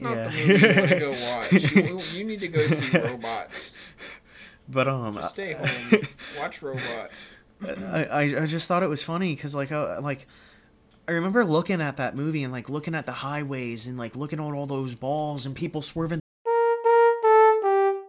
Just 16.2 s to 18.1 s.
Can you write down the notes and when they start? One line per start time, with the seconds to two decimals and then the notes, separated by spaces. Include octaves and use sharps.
16.46 A#4
16.85 A#4
17.23 A4
17.63 G4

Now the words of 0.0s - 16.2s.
not yeah. the movie you want to go watch. You, you need to go see robots. but um, Just stay home. Watch robots. I, I I just thought it was funny because like uh, like I remember looking at that movie and like looking at the highways and like looking at all those balls and people swerving